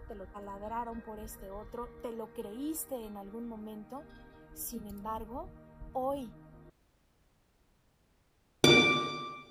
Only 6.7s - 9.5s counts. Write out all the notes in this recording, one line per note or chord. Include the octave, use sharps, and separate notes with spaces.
D6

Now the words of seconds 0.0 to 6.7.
te lo taladraron por este otro, te lo creíste en algún momento, sin embargo, hoy